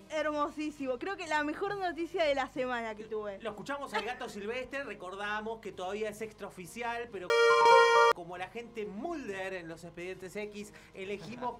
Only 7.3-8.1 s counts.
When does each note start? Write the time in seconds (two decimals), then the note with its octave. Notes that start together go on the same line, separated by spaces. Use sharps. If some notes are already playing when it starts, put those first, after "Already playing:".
Already playing: A#4 D5 D6
7.50 C6
7.61 A#4 A#5
7.71 C5 C6
7.95 D5 D6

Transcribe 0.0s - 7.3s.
Hermosísimo. Creo que la mejor noticia de la semana que tuve. Lo escuchamos al gato silvestre, recordamos que todavía es extraoficial, pero